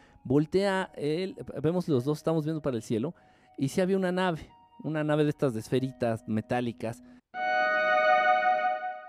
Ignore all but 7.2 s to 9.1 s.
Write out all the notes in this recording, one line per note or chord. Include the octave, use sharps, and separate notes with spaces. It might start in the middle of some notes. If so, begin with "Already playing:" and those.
D#5 F#5